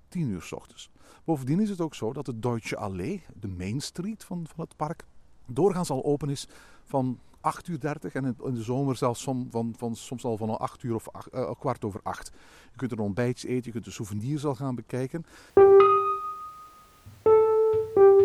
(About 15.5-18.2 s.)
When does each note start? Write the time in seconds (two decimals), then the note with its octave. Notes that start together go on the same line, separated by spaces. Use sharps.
15.57 G4
15.80 D#6
17.26 A4
17.97 G4